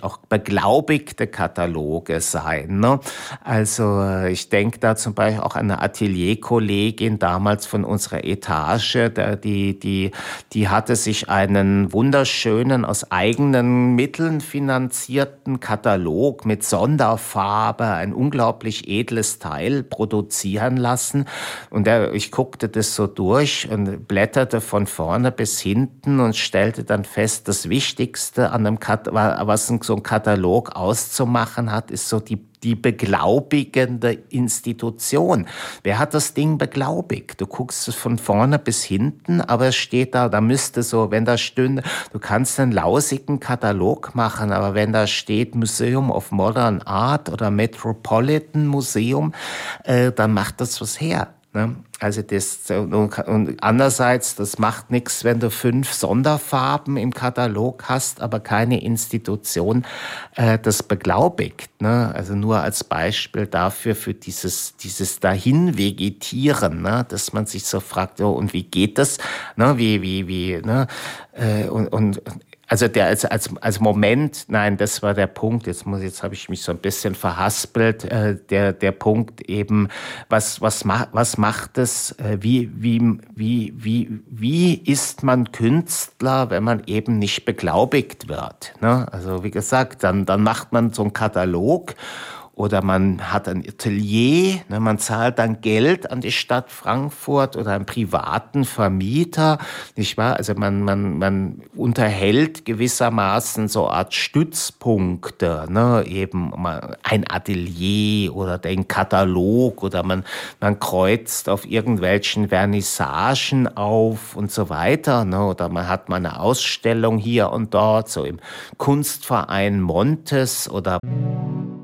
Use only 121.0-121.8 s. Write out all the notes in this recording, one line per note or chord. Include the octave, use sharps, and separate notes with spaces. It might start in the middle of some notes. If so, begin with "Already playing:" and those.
B2 D3 F#3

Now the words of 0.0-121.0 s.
auch beglaubigte Kataloge sein. Ne? Also, ich denke da zum Beispiel auch an eine Atelierkollegin damals von unserer Etage, die, die, die hatte sich einen wunderschönen, aus eigenen Mitteln finanzierten Katalog mit Sonderfarbe, ein unglaublich edles Teil produzieren lassen. Und der, ich guckte das so durch und blätterte von vorne bis hinten und stellte dann fest, das Wichtigste an einem Kat was so ein Katalog auszumachen hat, ist so die die beglaubigende Institution. Wer hat das Ding beglaubigt? Du guckst es von vorne bis hinten, aber es steht da, da müsste so, wenn da stünde, du kannst einen lausigen Katalog machen, aber wenn da steht Museum of Modern Art oder Metropolitan Museum, äh, dann macht das was her. Ne? Also das und andererseits, das macht nichts, wenn du fünf Sonderfarben im Katalog hast, aber keine Institution äh, das beglaubigt. Ne? Also nur als Beispiel dafür für dieses dieses dahin vegetieren, ne? dass man sich so fragt, oh, und wie geht das? Ne? Wie wie wie ne? Äh, und, und also der als, als, als Moment, nein, das war der Punkt, jetzt muss jetzt habe ich mich so ein bisschen verhaspelt, äh, der, der Punkt eben, was, was, ma, was macht es, äh, wie, wie, wie, wie, wie ist man Künstler, wenn man eben nicht beglaubigt wird? Ne? Also wie gesagt, dann, dann macht man so einen Katalog oder man hat ein Atelier, ne, man zahlt dann Geld an die Stadt Frankfurt oder einen privaten Vermieter, nicht wahr? Also man, man, man unterhält gewissermaßen so eine Art Stützpunkte, ne, eben ein Atelier oder den Katalog oder man, man kreuzt auf irgendwelchen Vernissagen auf und so weiter, ne, oder man hat mal eine Ausstellung hier und dort, so im Kunstverein Montes oder